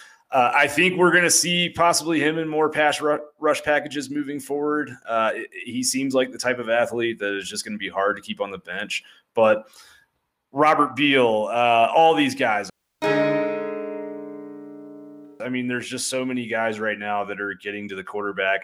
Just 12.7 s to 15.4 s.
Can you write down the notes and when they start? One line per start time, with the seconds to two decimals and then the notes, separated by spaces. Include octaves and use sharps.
13.02 D3 G#3 D#4